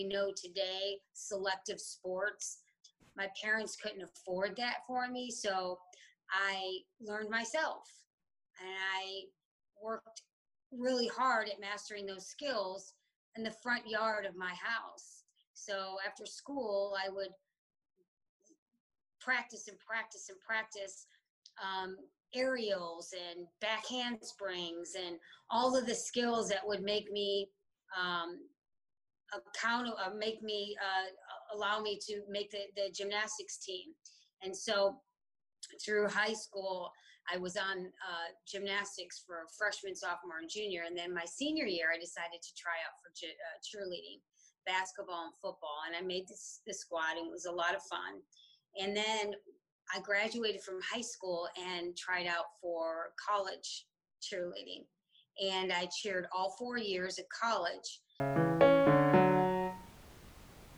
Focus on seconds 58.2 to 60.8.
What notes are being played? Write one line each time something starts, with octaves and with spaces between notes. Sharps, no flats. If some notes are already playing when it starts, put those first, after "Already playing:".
Already playing: C#3 E5
E3
C#4
D3
F#3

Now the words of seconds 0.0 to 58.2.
know today, selective sports, my parents couldn't afford that for me. So I learned myself and I worked really hard at mastering those skills in the front yard of my house. So after school, I would practice and practice and practice um, aerials and back handsprings and all of the skills that would make me um, account uh, make me uh, allow me to make the, the gymnastics team. And so through high school i was on uh, gymnastics for freshman sophomore and junior. And then my senior year i decided to try out for uh, cheerleading basketball and football. And i made this, the squad and it was a lot of fun. And then I graduated from high school and tried out for college cheerleading. And I cheered all four years at college.